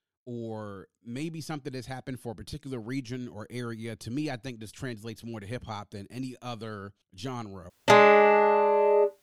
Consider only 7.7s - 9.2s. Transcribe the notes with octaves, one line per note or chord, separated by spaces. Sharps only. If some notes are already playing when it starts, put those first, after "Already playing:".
G#3 D4